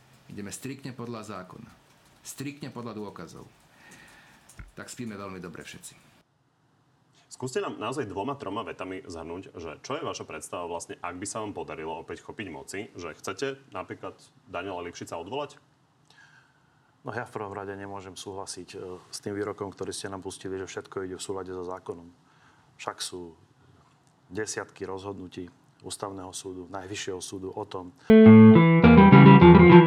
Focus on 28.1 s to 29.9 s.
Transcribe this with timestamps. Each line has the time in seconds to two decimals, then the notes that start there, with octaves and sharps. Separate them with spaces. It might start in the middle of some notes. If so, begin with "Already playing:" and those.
Already playing: A3
28.26 A2
28.55 E3
28.84 E2 A#3
28.98 G3
29.12 C#3 E3 G3
29.26 G3
29.41 E2 F3
29.55 G3
29.59 F3
29.70 E3 F3